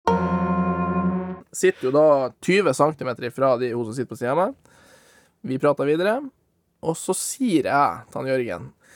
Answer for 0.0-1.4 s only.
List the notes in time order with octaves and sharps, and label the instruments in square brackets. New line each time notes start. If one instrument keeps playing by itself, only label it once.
[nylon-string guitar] F2 [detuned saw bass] F#3 [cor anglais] F4 [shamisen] A#4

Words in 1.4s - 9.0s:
Sitter jo da 20 cm ifra de hun som sitter på sida av meg. Vi prater videre. Og så sier jeg til han Jørgen